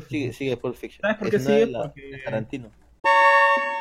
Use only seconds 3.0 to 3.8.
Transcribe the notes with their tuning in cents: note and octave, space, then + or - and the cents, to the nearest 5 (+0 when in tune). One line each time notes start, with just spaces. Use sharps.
C#5 +20 A#5 -40 C#6 +0